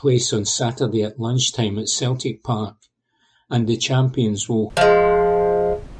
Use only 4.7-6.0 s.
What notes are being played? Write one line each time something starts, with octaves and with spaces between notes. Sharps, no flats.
F3 G#3